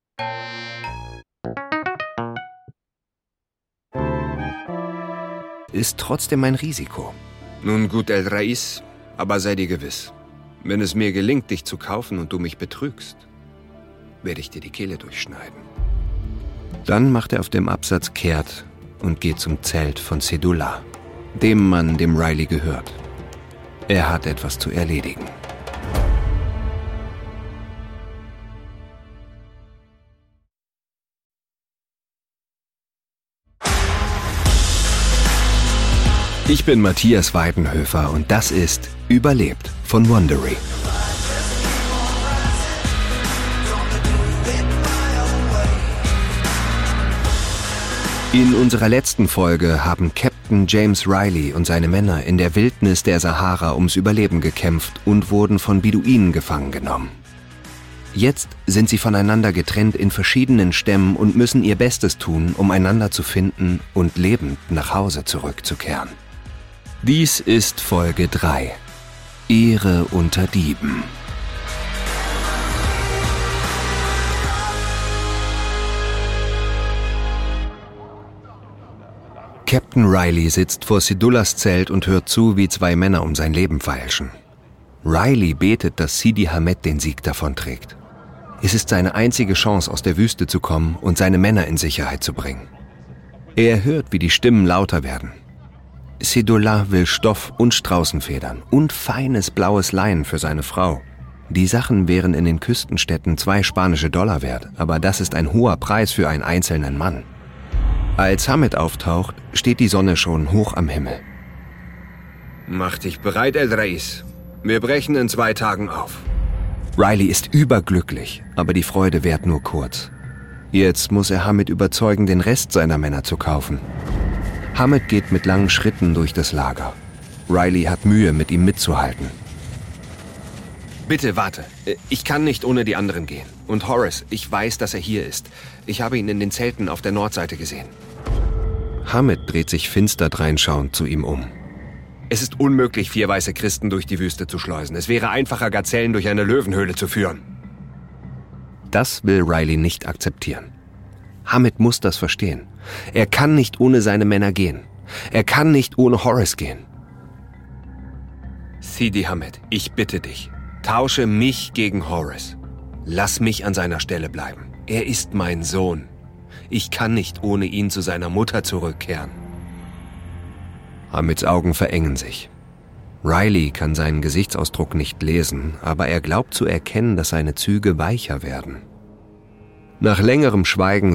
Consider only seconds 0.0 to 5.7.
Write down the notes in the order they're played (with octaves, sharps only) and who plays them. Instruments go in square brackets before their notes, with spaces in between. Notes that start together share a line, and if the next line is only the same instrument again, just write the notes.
[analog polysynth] A#2 [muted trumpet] C4 [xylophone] C#5 G5 A5
[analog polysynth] A#1 G#5 [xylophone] A#5
[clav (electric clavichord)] A#1
C#4
D#4
F#4
D#5
A#2
F#5
[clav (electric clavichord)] D2 C3 [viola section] E4 C5 A5
[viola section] D#4 G5 G#5
[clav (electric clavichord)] F3 [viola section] E4 D5 E5